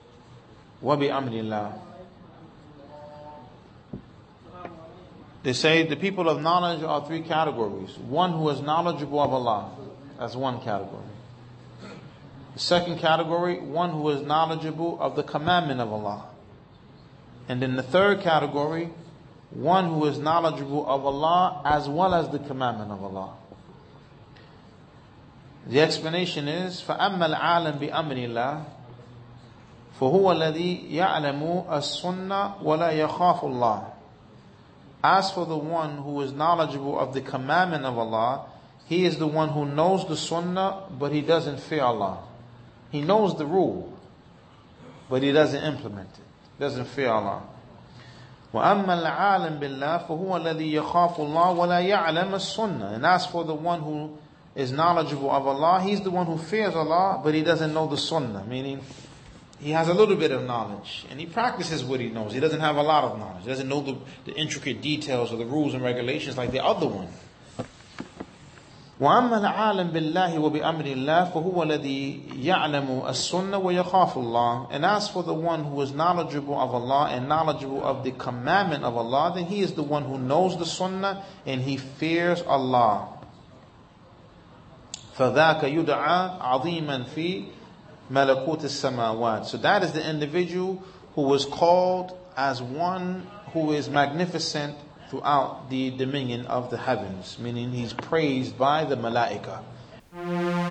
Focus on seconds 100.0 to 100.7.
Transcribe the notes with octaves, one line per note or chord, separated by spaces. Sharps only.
F3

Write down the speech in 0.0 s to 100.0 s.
wa bi amrillah. They say the people of knowledge are three categories. One who is knowledgeable of Allah. That's one category. The second category, one who is knowledgeable of the commandment of Allah. And in the third category, one who is knowledgeable of Allah as well as the commandment of Allah. The explanation is فَأَمَّا الْعَالَمْ بِأَمْرِ اللَّهِ فهو الذي يعلم السنة ولا يخاف الله. As for the one who is knowledgeable of the commandment of Allah, he is the one who knows the sunnah, but he doesn't fear Allah. He knows the rule, but he doesn't implement it. Doesn't fear Allah. وأما العالم بالله فهو الذي يخاف الله ولا يعلم السنة. And as for the one who is knowledgeable of Allah, he's the one who fears Allah, but he doesn't know the sunnah. Meaning, he has a little bit of knowledge and he practices what he knows. He doesn't have a lot of knowledge. He doesn't know the, the intricate details of the rules and regulations like the other one. وأما العالم بالله وبأمر الله فهو الذي يعلم السنة ويخاف الله and as for the one who is knowledgeable of Allah and knowledgeable of the commandment of Allah then he is the one who knows the sunnah and he fears Allah فذاك يدعى عظيما في ملكوت السماوات so that is the individual who was called as one who is magnificent throughout the dominion of the heavens, meaning he's praised by the malaika.